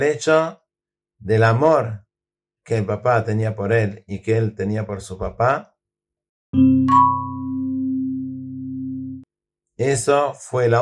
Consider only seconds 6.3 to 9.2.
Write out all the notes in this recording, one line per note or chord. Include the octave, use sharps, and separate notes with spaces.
G2 C3 C4
B5 C#6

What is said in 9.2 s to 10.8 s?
eso fue la